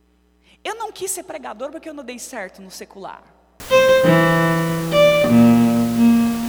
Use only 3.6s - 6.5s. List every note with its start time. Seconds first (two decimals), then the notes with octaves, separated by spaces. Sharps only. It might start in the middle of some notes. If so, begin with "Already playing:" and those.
3.71 C5
4.04 E3
4.92 D5
5.28 A#2
5.97 A#3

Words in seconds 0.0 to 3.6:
Eu não quis ser pregador porque eu não dei certo no secular,